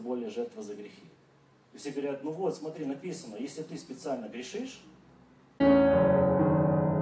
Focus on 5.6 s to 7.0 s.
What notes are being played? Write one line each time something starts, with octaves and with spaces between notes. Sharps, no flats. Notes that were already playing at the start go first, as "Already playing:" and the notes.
Already playing: E2 A3 C#4
F#1
D#3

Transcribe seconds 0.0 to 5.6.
более жертвы за грехи. Все говорят, ну вот, смотри, написано, если ты специально грешишь,